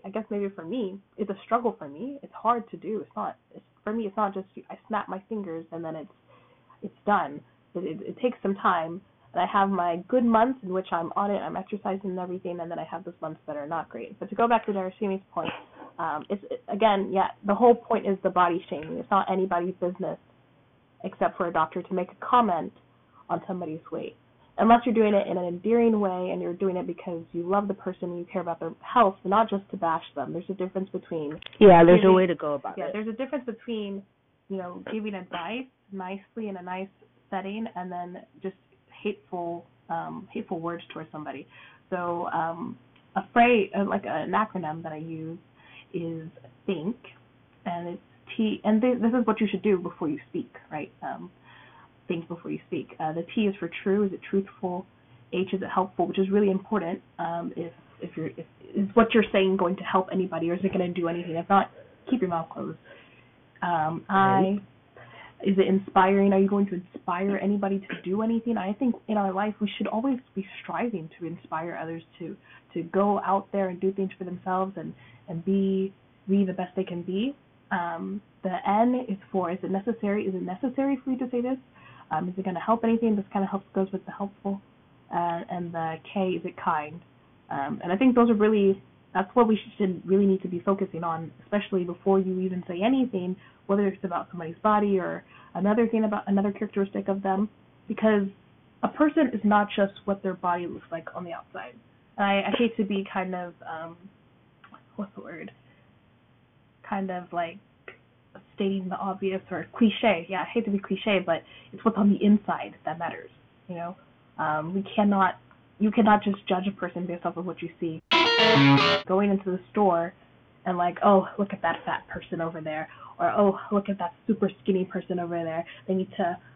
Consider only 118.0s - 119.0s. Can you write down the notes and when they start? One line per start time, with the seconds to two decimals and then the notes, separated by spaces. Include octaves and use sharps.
118.13 E4 F4
118.26 A#4
118.39 A3 A#4
118.55 C#3
118.78 G#4 D5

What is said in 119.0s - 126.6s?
Going into the store and like, oh, look at that fat person over there, or oh, look at that super skinny person over there. They need to